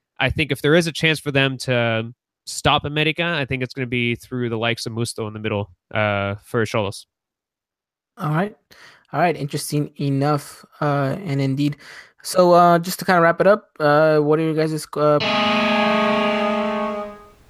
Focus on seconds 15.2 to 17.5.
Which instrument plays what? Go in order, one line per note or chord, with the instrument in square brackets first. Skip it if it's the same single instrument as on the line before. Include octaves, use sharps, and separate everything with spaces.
[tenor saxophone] G#3 [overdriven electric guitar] A3 G#4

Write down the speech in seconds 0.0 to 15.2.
I think if there is a chance for them to stop America, I think it's going to be through the likes of Musto in the middle uh, for Xolos. All right. All right. Interesting enough. Uh, and indeed, So uh, just to kind of wrap it up, uh, what are your guys' uh,